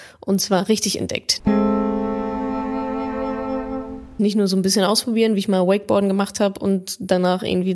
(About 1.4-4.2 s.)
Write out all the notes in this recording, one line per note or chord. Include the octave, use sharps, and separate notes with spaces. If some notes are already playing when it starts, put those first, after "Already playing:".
G#3 A3 C4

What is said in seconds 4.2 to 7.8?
Nicht nur so ein bisschen ausprobieren, wie ich mal Wakeboarden gemacht habe und danach irgendwie